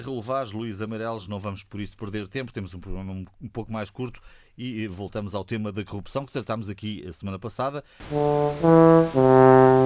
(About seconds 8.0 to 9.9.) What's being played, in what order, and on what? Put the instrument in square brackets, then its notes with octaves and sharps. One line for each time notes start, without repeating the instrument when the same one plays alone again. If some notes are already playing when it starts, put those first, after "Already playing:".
[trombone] D3
E3
C3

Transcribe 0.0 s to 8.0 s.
Raul Vaz, Luís Amarelos, não vamos por isso perder tempo, temos um programa um pouco mais curto e voltamos ao tema da corrupção que tratámos aqui a semana passada